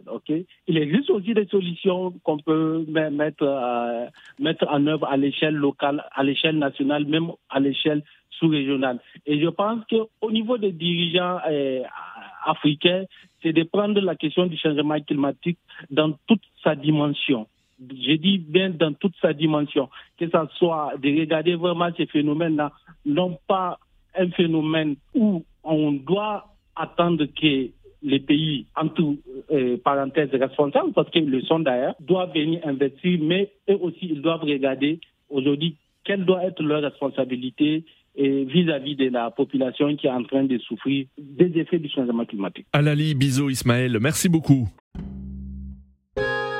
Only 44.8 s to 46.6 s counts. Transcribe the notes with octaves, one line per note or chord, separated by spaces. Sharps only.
C#2 G3
C3 G#4 A#4 C5 G#5